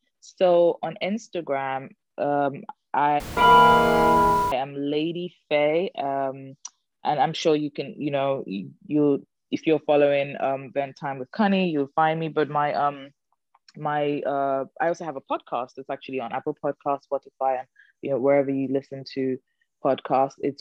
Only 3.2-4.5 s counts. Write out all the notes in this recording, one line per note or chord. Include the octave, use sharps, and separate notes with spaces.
E3 G#3 A#3 B5 F6 D7 F#7